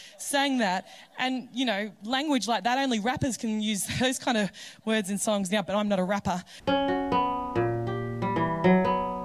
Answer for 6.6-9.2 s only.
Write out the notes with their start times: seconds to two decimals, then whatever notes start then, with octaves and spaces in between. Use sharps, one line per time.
6.67 C#4
6.88 F#4
7.12 B3
7.56 A#2
7.87 G4
8.22 G3
8.36 E3
8.64 F#3
8.85 B3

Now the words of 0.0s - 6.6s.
sang that. And, you know, language like that, only rappers can use those kind of words in songs now, but I'm not a rapper.